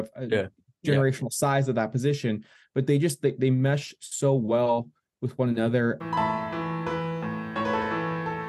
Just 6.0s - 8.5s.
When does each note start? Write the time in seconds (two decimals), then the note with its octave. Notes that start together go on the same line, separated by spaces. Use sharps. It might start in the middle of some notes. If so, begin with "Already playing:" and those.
Already playing: A2 E3
6.13 B5
6.17 A2 E5 A5
6.52 E3
6.86 E3 B4
7.22 A2
7.56 A2 C#5
7.65 B4
7.73 A4
7.81 B4
7.91 E3
8.26 A4